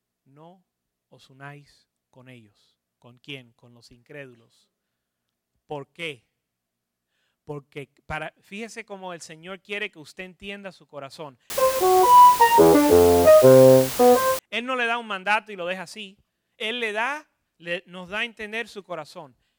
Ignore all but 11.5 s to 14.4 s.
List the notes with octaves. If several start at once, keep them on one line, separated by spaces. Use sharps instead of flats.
C5
F#4
B5
A#5
E2
D4
F2
D#5
C3
B3
C5